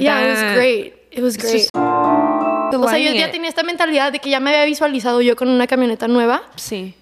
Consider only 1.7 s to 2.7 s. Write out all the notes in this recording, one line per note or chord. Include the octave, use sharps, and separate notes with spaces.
A#2 D3 D4 F4
C5
A3 D#4 G4
E5